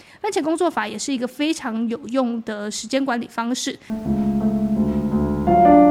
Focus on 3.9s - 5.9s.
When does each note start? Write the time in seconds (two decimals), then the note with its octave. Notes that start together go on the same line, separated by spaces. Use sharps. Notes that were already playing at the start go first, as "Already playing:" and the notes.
Already playing: A3
4.05 C#2
4.40 A3
4.76 D2
5.11 D2
5.47 F#3 F4 F5
5.65 D4 D5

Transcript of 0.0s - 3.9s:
番茄工作法也是一个非常有用的时间管理方式。